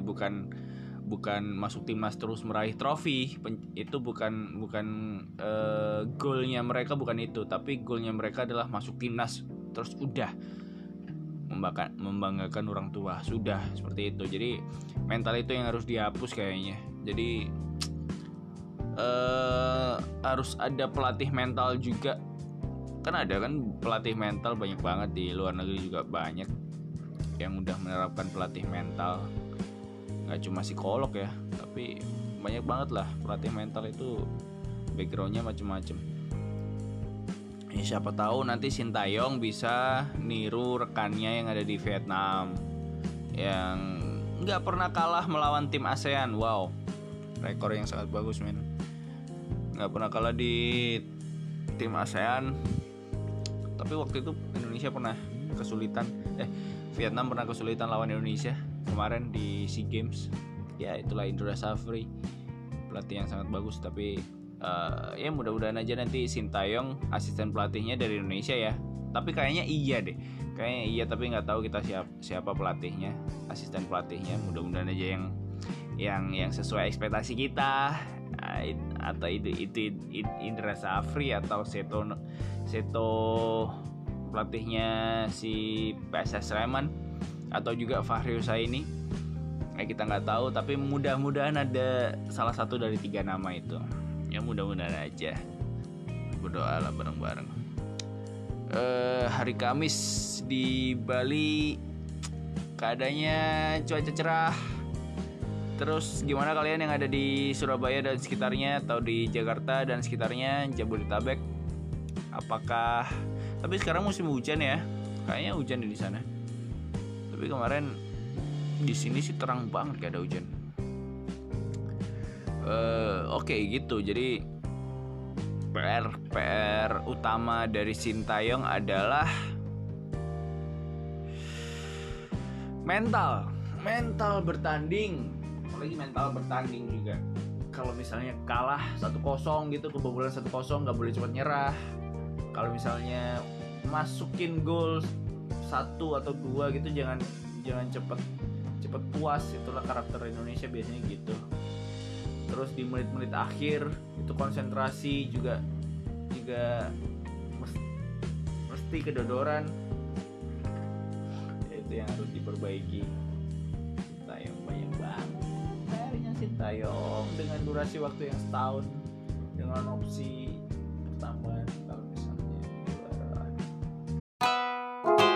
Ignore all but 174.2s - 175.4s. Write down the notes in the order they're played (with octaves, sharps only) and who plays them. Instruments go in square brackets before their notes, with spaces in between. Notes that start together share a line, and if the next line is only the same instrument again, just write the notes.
[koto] B3 B4 E5
[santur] A3 F4 G#4
[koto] G#3 G4 C5 [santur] F#4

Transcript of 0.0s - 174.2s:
Bukan bukan masuk timnas terus meraih trofi. Pen- itu bukan bukan eh, goalnya mereka bukan itu. Tapi goalnya mereka adalah masuk timnas. Terus udah membanggakan membanggakan orang tua. Sudah seperti itu. Jadi mental itu yang harus dihapus kayaknya. Jadi eh harus ada pelatih mental juga. Kan ada kan pelatih mental banyak banget di luar negeri juga banyak yang udah menerapkan pelatih mental. Nggak cuma psikolog ya tapi banyak banget lah pelatih mental itu backgroundnya macem-macem. Ya, siapa tahu nanti Sintayong bisa niru rekannya yang ada di Vietnam yang nggak pernah kalah melawan tim ASEAN. Wow rekor yang sangat bagus men nggak pernah kalah di tim ASEAN. Tapi waktu itu Indonesia pernah kesulitan. Eh Vietnam pernah kesulitan lawan Indonesia kemarin di SEA Games. Ya itulah Indra Safri. Pelatih yang sangat bagus tapi uh, ya mudah-mudahan aja nanti Sintayong asisten pelatihnya dari Indonesia ya. Tapi kayaknya iya deh. Kayaknya iya tapi nggak tahu kita siapa siapa pelatihnya asisten pelatihnya. Mudah-mudahan aja yang yang yang sesuai ekspektasi kita. Nah, atau itu itu, Indra Safri atau Seto Seto pelatihnya si PSS Sleman atau juga Fahri Husaini. Eh kita nggak tahu tapi mudah-mudahan ada salah satu dari tiga nama itu. Ya mudah-mudahan aja. Berdoa lah bareng-bareng. Uh, hari Kamis di Bali keadaannya cuaca cerah Terus gimana kalian yang ada di Surabaya dan sekitarnya atau di Jakarta dan sekitarnya Jabodetabek? Apakah tapi sekarang musim hujan ya? Kayaknya hujan di sana. Tapi kemarin di sini sih terang banget gak ada hujan. Uh, Oke okay, gitu. Jadi PR PR utama dari Sintayong adalah mental mental bertanding apalagi mental bertanding juga. Kalau misalnya kalah satu kosong gitu kebobolan satu kosong nggak boleh cepat nyerah. Kalau misalnya masukin gol satu atau dua gitu jangan jangan cepet cepet puas. Itulah karakter Indonesia biasanya gitu. Terus di menit-menit akhir itu konsentrasi juga juga mesti, mesti kedodoran. Itu yang harus diperbaiki Sintayong dengan durasi waktu yang setahun dengan opsi pertambahan kalau misalnya